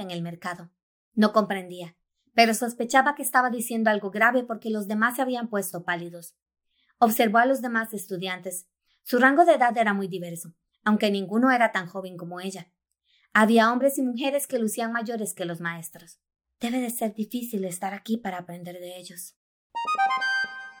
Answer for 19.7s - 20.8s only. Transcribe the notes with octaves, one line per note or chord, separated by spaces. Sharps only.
A#5
D#6
G5
C6
G6